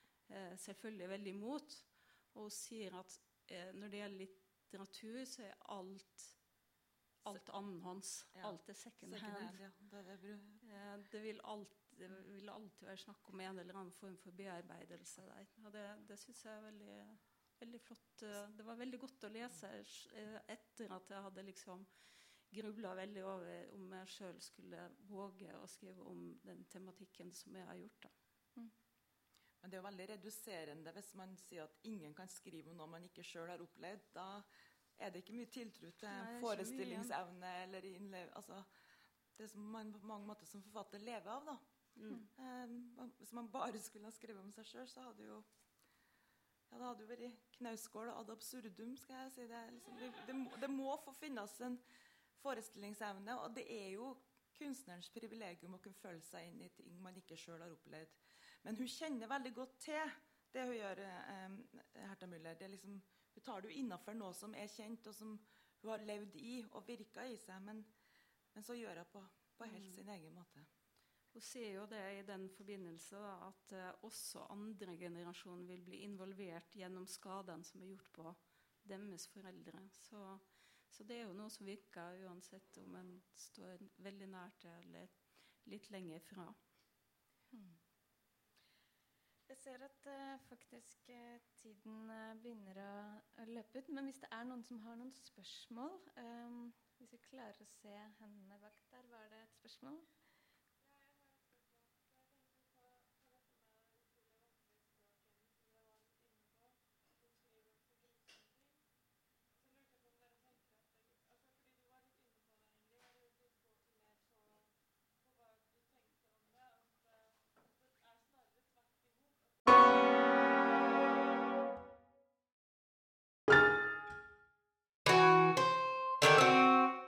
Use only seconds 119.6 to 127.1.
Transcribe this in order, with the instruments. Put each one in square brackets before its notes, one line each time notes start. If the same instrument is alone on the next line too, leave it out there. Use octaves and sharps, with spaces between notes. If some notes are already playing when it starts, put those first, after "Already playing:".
[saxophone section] G3 A#3 C#4 [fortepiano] B3 C#6
[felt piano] G#4 F6 A6
[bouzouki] E3 F#4
C5
D3 D#3 D4 G4
C4 F#4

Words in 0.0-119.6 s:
eh, selvfølgelig veldig imot. Og hun sier at eh, når det gjelder litteratur, så er alt alt annenhånds. Ja. Alt er second, second hand. hand ja. det, det, eh, det, vil alt, det, vil alltid være snakk om en eller annen form for bearbeidelse der. Og det, det syns jeg er veldig, veldig, flott. Eh, det var veldig godt å lese eh, etter at jeg hadde liksom grubla veldig over om jeg sjøl skulle våge å skrive om den tematikken som jeg har gjort. da. Mm. Men det er jo veldig reduserende hvis man sier at ingen kan skrive om noe man ikke sjøl har opplevd. Da er det ikke mye tiltro til Nei, forestillingsevne eller innlev... Altså, det som man på mange måter som forfatter lever av. da. Mm. Eh, hvis man bare skulle ha skrevet om seg sjøl, så hadde jo ja, det hadde jo vært knausgård ad absurdum. skal jeg si. Det, liksom, det, det, må, det, må, få finnes en forestillingsevne. Og det er jo kunstnerens privilegium å kunne føle seg inn i ting man ikke sjøl har opplevd. Men hun kjenner veldig godt til det hun gjør, eh, Herta Müller. Det er liksom hun tar det jo innafor noe som er kjent, og som hun har levd i og virka i seg. Men, men, så gjør hun på, på helt mm. sin egen måte. Hun sier jo det i den forbindelse da, at eh, også andre generasjon vil bli involvert gjennom skadene som er gjort på deres foreldre. Så, så, det er jo noe som virker uansett om en står veldig nært eller litt lenger fra. Hmm. Jeg ser at uh, faktisk uh, tiden uh, begynner å, å, løpe ut. Men hvis det er noen som har noen spørsmål um, Hvis vi klarer å se hendene bak der, var det et spørsmål?